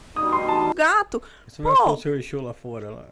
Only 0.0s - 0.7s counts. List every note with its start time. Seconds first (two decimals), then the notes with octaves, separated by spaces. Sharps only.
0.16 B2 G3 D#4 D#6
0.33 C6
0.48 A5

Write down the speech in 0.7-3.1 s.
gato. Você vai Pô. com o seu Exu lá fora. Lá,